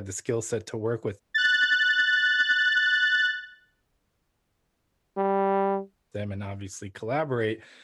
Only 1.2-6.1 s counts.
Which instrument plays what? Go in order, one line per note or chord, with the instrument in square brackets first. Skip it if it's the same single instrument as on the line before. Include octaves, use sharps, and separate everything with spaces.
[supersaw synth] F#6 A6
[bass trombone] G3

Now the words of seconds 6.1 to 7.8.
them and obviously collaborate.